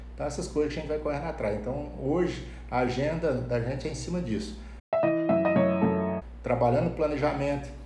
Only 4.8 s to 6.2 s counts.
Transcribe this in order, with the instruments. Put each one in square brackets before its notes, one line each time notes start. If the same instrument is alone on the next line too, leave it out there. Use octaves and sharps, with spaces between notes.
[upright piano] E5
E3 D#5
F#2 E5
D#5
F#2 C#5
F#2 A4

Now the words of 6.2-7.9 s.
Trabalhando planejamento,